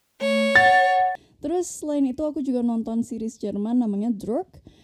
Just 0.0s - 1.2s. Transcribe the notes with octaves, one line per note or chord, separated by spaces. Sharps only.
A3 C#5
F#5 A6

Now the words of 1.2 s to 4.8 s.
Terus selain itu aku juga nonton series Jerman namanya Druck.